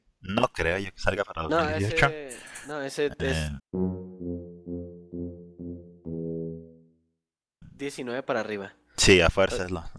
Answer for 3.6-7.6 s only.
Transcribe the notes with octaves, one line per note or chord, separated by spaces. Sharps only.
F#2
F2
F2
F2
F2
E2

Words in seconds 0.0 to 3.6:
no creo yo que salga para No, 2018. ese, no, ese es Eh.